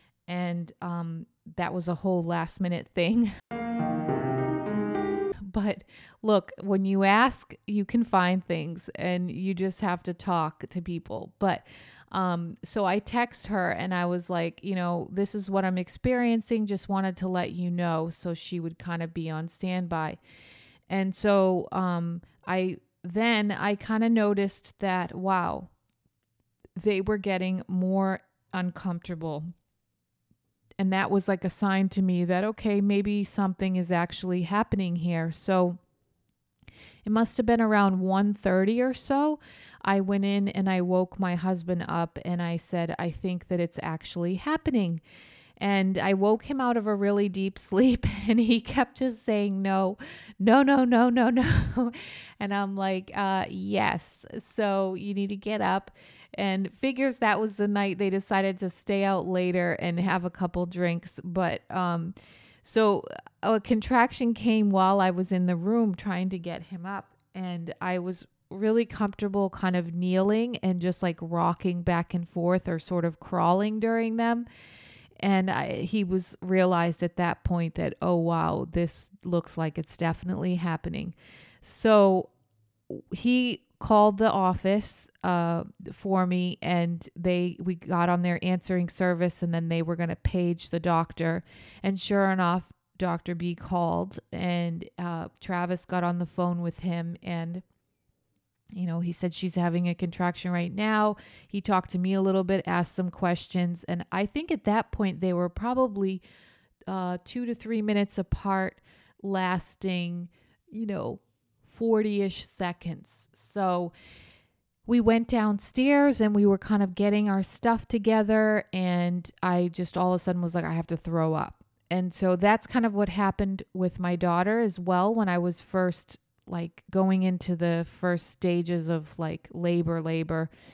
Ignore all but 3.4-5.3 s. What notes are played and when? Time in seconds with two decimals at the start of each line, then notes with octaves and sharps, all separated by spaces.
3.51 A#3
3.79 D#3
4.09 C3
4.38 D#4
4.66 G#3
4.95 G4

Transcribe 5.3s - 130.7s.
But look, when you ask, you can find things and you just have to talk to people. But um, so I text her and I was like, you know, this is what I'm experiencing. Just wanted to let you know. So she would kind of be on standby. And so um, I then I kind of noticed that, wow, they were getting more uncomfortable. And that was like a sign to me that, okay, maybe something is actually happening here. So it must have been around 1:30 or so. I went in and I woke my husband up and I said, "I think that it's actually happening." And I woke him out of a really deep sleep and he kept just saying, No, no, no, no, no, no. And I'm like, uh, Yes. So you need to get up. And figures that was the night they decided to stay out later and have a couple drinks. But, um, So a contraction came while I was in the room trying to get him up. And I was really comfortable kind of kneeling and just like rocking back and forth or sort of crawling during them. And I, he was realized at that point that, oh, wow, this looks like it's definitely happening. So he called the office uh, for me and they we got on their answering service and then they were going to page the doctor. And sure enough dr b called and uh, travis got on the phone with him and you know he said she's having a contraction right now. He talked to me a little bit asked some questions and i think at that point they were probably uh, two to three minutes apart lasting you know 40 ish seconds. So we went downstairs and we were kind of getting our stuff together. And I just all of a sudden was like, I have to throw up. And so that's kind of what happened with my daughter as well when I was first like going into the first stages of like labor, labor.